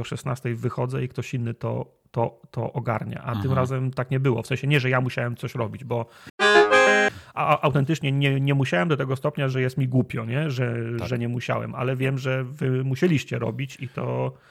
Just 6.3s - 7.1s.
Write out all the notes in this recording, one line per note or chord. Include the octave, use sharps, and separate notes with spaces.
G#3 G4
G#2 F4 G#4
C4 G#4 C5
G#3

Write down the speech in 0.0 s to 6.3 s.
16 wychodzę i ktoś inny to to, to ogarnia. A tym mhm. razem tak nie było. W sensie nie, że ja musiałem coś robić, bo